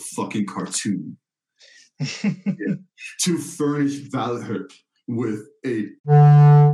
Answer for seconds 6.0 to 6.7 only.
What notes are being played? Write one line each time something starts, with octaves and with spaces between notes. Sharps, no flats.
D3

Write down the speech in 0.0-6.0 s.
fucking cartoon. yeah. To furnish Valhalla with a